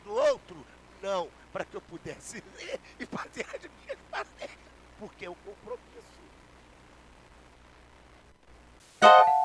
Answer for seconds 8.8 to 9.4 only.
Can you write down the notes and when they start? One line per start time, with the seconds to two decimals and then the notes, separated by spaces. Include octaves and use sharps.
9.02 A4 C5 D#5 F5 F#5
9.18 A5
9.27 F#5